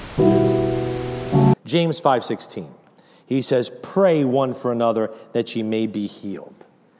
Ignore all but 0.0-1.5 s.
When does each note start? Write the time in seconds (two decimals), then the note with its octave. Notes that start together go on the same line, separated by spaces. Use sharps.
0.17 B2 G3 B3 E4
1.32 C#3 F#3 A3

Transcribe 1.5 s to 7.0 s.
James 5:16. He says, "Pray one for another that ye may be healed."